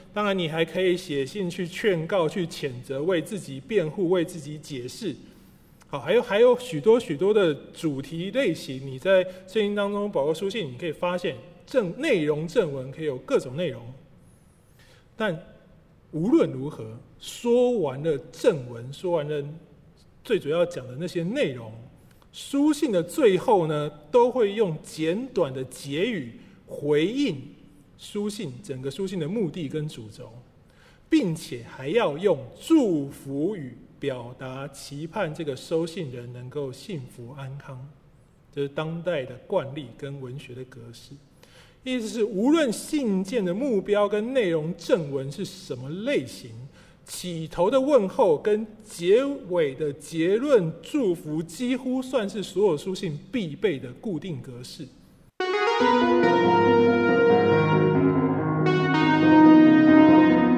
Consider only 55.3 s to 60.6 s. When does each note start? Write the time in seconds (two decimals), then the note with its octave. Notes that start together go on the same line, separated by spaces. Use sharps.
55.40 F#4
55.53 G#4
55.67 A#4
55.80 B3 B4
56.01 F4
56.23 F3 A#4
56.44 G#2
56.66 B3
56.87 F4
57.09 F3
57.30 G#2
57.52 D#3
57.73 F#3
57.95 F#2
58.15 G#1
58.38 D#3
58.59 F#3
58.66 F#4
58.80 F#2
58.94 D#4
59.01 G#1
59.22 F3
59.44 B3
59.65 C#3
59.87 F#2
60.08 F3
60.30 B3